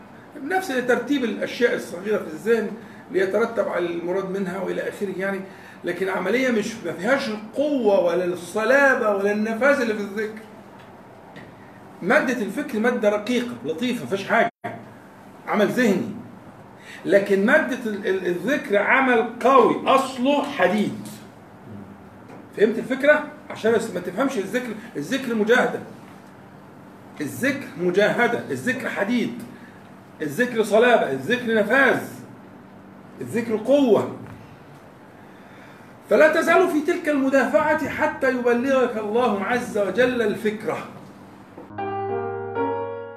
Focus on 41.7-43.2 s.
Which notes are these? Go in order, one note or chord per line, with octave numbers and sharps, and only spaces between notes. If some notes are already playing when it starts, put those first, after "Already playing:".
Already playing: G#2
G4
A#3 G4
C#4 A#4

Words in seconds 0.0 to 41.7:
نفس ترتيب الأشياء الصغيرة في الذهن ليترتب على المراد منها وإلى آخره يعني لكن عملية مش ما فيهاش القوة ولا الصلابة ولا النفاذ اللي في الذكر. مادة الفكر مادة رقيقة لطيفة فيهاش حاجة. عمل ذهني. لكن مادة ال- ال- الذكر عمل قوي أصله حديد. فهمت الفكرة؟ عشان ما تفهمش الذكر الذكر مجاهدة. الذكر مجاهدة الذكر حديد. الذكر صلابة الذكر نفاذ. الذكر قوة. فلا تزال في تلك المدافعة حتى يبلغك الله عز وجل الفكرة.